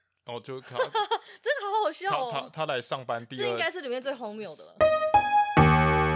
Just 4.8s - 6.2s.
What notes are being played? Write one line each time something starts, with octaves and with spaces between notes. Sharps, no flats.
D#5
G#5
D#2